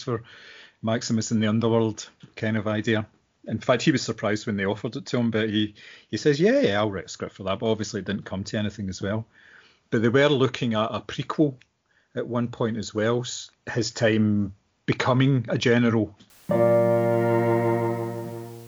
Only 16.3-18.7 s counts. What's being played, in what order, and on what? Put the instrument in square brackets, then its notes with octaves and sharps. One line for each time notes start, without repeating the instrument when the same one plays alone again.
[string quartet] A#2 [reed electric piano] F#3 D5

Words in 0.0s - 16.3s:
for Maximus in the underworld kind of idea. In fact, he was surprised when they offered it to him, but he, he says, yeah, yeah, I'll write a script for that. But obviously, it didn't come to anything as well. But they were looking at a prequel at one point as well, his time becoming a general,